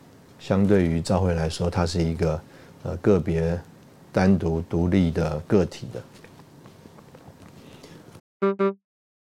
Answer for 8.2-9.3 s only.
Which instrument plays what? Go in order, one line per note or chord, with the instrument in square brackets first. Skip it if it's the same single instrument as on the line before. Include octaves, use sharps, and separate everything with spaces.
[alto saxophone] G3
G3